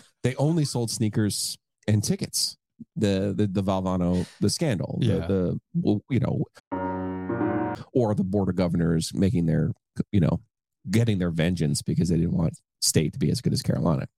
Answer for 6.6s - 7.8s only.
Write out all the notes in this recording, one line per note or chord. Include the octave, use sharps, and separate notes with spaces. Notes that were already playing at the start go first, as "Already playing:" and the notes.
F#2
A#2
G#2